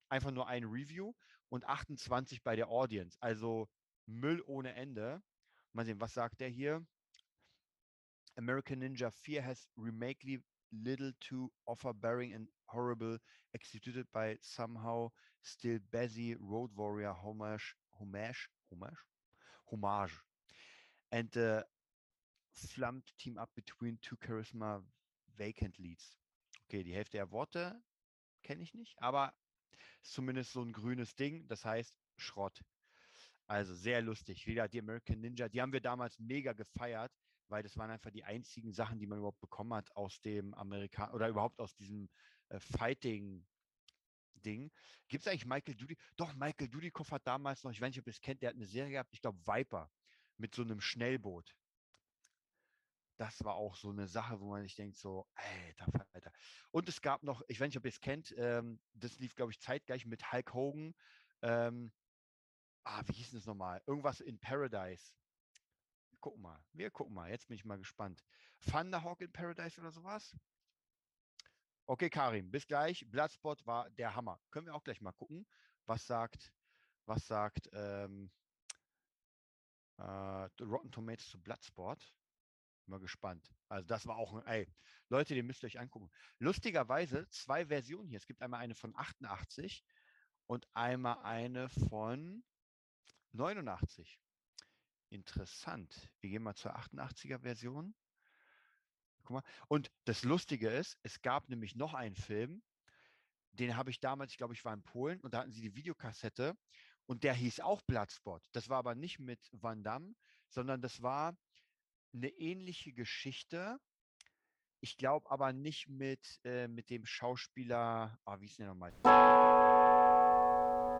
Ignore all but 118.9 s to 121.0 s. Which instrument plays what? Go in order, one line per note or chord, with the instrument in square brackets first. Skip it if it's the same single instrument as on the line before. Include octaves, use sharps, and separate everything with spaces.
[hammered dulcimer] B3 A4 C#5 G#5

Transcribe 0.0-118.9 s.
Einfach nur ein Review und 28 bei der Audience. Also Müll ohne Ende. Mal sehen, was sagt der hier? American Ninja 4 has remakely little to offer bearing and horrible, executed by somehow still busy road warrior homage, homage, homage, homage, and the flumped team up between two charisma vacant leads. Okay, die Hälfte der Worte kenne ich nicht, aber zumindest so ein grünes Ding, das heißt Schrott. Also sehr lustig. Wieder die American Ninja, die haben wir damals mega gefeiert, weil das waren einfach die einzigen Sachen, die man überhaupt bekommen hat aus dem Amerika oder überhaupt aus diesem äh, Fighting. Ding. Gibt es eigentlich Michael Dudy? Doch, Michael Dudikoff hat damals noch, ich weiß nicht, ob ihr es kennt, der hat eine Serie gehabt, ich glaube Viper, mit so einem Schnellboot. Das war auch so eine Sache, wo man sich denkt, so, alter, alter. Und es gab noch, ich weiß nicht, ob ihr es kennt, ähm, das lief, glaube ich, zeitgleich mit Hulk Hogan. Ähm, ah, wie hieß das nochmal? Irgendwas in Paradise gucken mal. Wir gucken mal. Jetzt bin ich mal gespannt. Thunderhawk in Paradise oder sowas? Okay, Karim, bis gleich. Bloodspot war der Hammer. Können wir auch gleich mal gucken, was sagt, was sagt ähm, äh, Rotten Tomatoes zu Bloodsport. Mal gespannt. Also das war auch ein, ey, Leute, die müsst ihr euch angucken. Lustigerweise zwei Versionen hier. Es gibt einmal eine von 88 und einmal eine von 89. Interessant. Wir gehen mal zur 88er Version. Guck mal. Und das Lustige ist, es gab nämlich noch einen Film, den habe ich damals, ich glaube, ich war in Polen und da hatten sie die Videokassette und der hieß auch Bloodspot. Das war aber nicht mit Van Damme, sondern das war eine ähnliche Geschichte. Ich glaube aber nicht mit, äh, mit dem Schauspieler, ah, wie ist der nochmal?